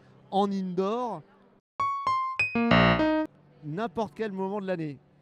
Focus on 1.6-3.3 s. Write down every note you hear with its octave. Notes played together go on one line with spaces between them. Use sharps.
C#6
C6
D#7
A#3
A#1
D#4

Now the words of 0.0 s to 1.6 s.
en indoor